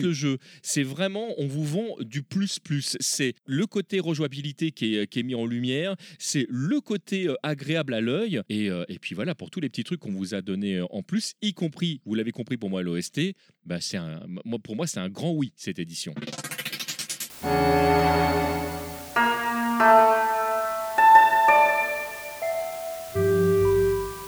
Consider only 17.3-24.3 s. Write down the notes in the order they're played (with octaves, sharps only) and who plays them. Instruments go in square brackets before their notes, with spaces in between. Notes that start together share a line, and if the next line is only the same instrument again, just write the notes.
[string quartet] E2 C#3 D4 F#5
[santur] A#3
A3
A5
A5
D5
[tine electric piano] E5 F#5 C7
[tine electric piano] G2 F3 [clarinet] G4
[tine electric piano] G#1 B5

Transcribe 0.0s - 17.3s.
le jeu, c'est vraiment on vous vend du plus plus. C'est le côté rejouabilité qui est, qui est mis en lumière, c'est le côté euh, agréable à l'œil et, euh, et puis voilà pour tous les petits trucs qu'on vous a donné en plus, y compris, vous l'avez compris pour moi l'OST, bah c'est un, moi pour moi c'est un grand oui cette édition.